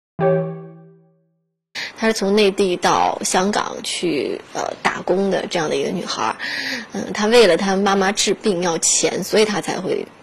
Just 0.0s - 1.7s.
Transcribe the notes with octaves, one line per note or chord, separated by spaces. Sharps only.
E3 G4 C#5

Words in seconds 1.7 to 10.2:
他是从内地到香港去呃打工的这样的一个女孩。嗯，她为了她妈妈治病要钱，所以她才会